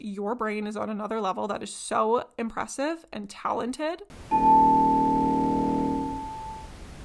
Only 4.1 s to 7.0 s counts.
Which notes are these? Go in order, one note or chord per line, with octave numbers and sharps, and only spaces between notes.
D#1 A5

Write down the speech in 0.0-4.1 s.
Your brain is on another level that is so impressive and talented.